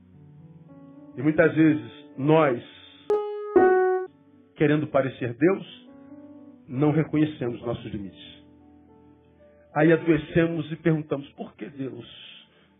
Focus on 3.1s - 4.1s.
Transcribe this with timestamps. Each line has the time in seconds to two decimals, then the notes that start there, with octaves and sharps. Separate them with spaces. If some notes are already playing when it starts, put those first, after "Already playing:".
Already playing: G#4
3.56 F#4